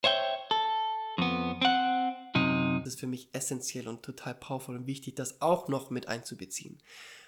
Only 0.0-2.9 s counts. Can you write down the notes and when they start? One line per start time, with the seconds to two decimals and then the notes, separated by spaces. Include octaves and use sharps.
0.04 C5 C#5 E5 G5
0.51 A4
1.18 F2 B3
1.62 C4 F#5
2.35 F#2 C3 D#4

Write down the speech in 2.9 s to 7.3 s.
ist für mich essentiell und total powerful und wichtig, das auch noch mit einzubeziehen.